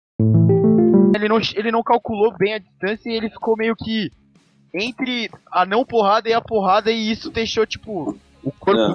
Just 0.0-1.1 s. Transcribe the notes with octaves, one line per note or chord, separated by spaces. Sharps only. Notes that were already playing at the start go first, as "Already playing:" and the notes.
A2
E3
G4
A3
F4
G3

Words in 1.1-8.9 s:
Ele não, ele não calculou bem a distância e ele ficou meio que entre a não porrada e a porrada, e isso deixou, tipo, o corpo é.